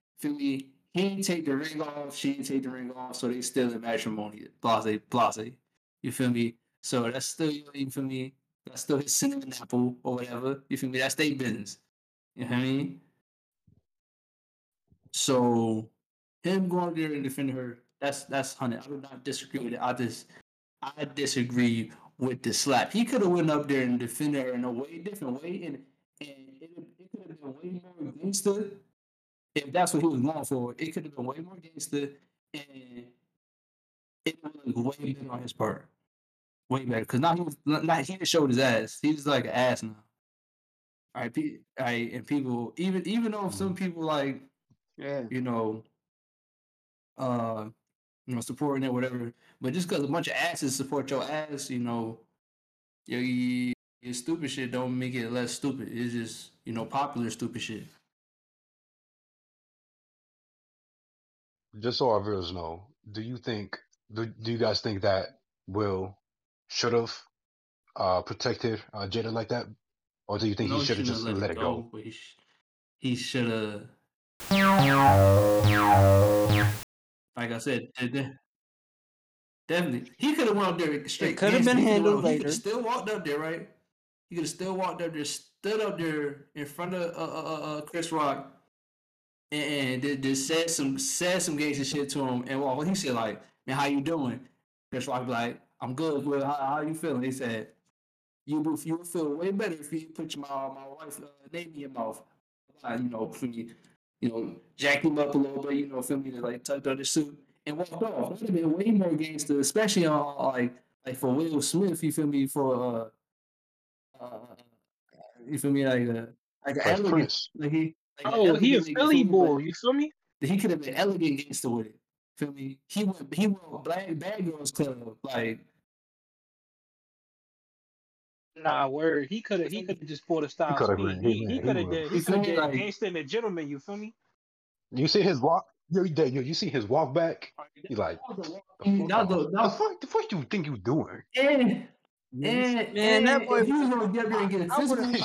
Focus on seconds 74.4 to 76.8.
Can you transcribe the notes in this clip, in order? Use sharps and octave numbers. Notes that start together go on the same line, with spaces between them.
G3
C#3
G2
G#2
G#2
G2
G#2
G#2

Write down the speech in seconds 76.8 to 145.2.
like I said, de- de- definitely. He could have went up there straight. could have been He coulda handled went- He could later. have still walked up there, right? He could have still walked up there, stood up there in front of uh, uh, uh, uh, Chris Rock, and, and just said some said some gangster shit to him. And well, he said like, "Man, how you doing?" Chris Rock be like, "I'm good. Well, how, how you feeling?" He said, "You would you would feel way better if you put my my wife's uh, name in your mouth." Uh, you know, for me, you know, jack him up a little bit, you know, feel me, to like tucked under suit and walked off. Would have been way more gangster, especially on like like for Will Smith, you feel me, for uh, uh you feel me, like uh, like an elegant, Prince. like he, like an Oh, he a elegant Philly boy. You feel me? He could have been elegant gangster with it. Feel me? He went he went black bad girls club like Nah, word. He could have. He could have just pulled a style coulda He, he he, been- he could have did. He could have Like- did gangster and a gentleman. You feel me? You see his walk? Yo, yo, yo, you see his walk back? He like, that was the the was the- fuck, the fuck, the fuck you think you doing? and Man, and, man, that boy. if he was gonna get up there and get I physical,